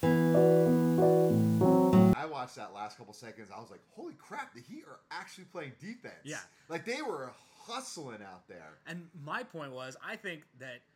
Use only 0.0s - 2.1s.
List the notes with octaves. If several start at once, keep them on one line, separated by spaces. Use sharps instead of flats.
E3 B3
F#4 B4 D5
B3
F#4 B4 D5
A2
F#3 C4
A2 F#3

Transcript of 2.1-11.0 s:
I watched that last couple seconds. I was like, "Holy crap! The Heat are actually playing defense. Yeah. like they were hustling out there. And my point was, I think that